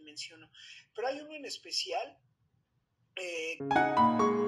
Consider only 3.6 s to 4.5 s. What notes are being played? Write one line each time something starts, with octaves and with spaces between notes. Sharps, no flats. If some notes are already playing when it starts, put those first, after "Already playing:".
Already playing: C#3
G#5
D#4 F#5
A#2 B5
G#3 C#6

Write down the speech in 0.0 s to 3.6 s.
menciono. Pero hay uno en especial eh,